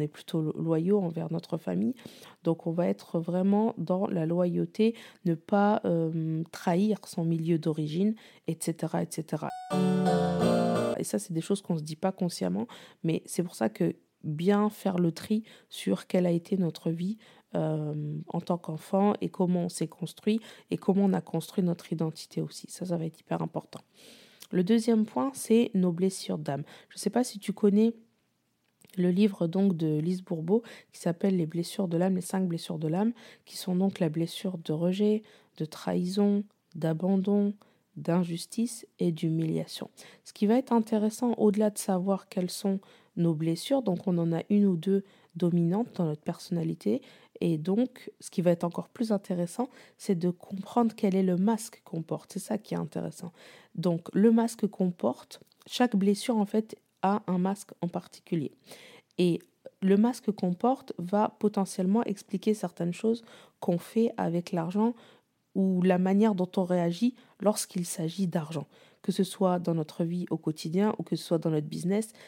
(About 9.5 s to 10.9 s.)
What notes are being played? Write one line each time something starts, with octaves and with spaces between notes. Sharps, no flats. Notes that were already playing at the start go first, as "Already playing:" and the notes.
Already playing: F#5
D3 F#3 D4
F2 D3 F3 F#5
A#2 F3 G#3 D4 F4
A#2 G#3 D4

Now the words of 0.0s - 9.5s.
est plutôt loyaux envers notre famille. Donc, on va être vraiment dans la loyauté, ne pas trahir son milieu d'origine, etc., etc.